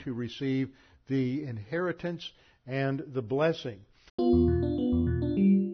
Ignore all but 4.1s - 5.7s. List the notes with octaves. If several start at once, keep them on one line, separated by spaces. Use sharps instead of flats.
B3 F4
E2
B2
D4
B3
E2
B2
D4
G3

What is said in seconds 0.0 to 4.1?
to receive the inheritance and the blessing.